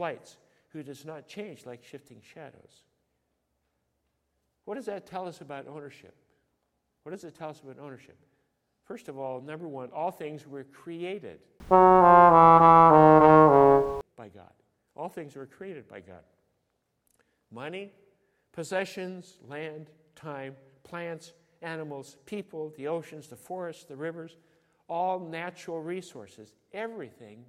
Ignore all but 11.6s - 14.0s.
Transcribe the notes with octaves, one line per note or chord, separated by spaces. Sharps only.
F#3
F3
E3
E3
D#3
D#3
C#3